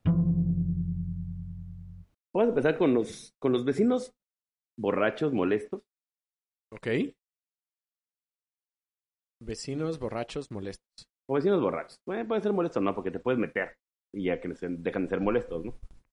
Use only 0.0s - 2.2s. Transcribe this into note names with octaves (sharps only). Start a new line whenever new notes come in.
F#1 E3 F3